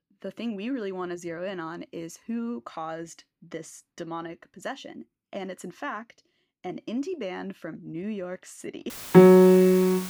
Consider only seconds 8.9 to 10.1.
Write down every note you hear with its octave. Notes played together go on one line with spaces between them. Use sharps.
F#3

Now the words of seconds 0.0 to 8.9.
the thing we really want to zero in on is who caused this demonic possession. And it's in fact an indie band from New York City.